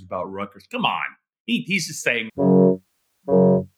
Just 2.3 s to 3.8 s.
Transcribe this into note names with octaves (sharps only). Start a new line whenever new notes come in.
F#2 C#3 F#3
F#2 C#3 F#3